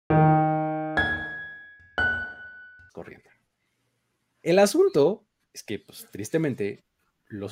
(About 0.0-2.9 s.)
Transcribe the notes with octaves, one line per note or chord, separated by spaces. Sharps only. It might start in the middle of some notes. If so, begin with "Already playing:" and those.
D#3
G#6
F#6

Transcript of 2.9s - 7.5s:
corriendo. El asunto es que, pues tristemente, los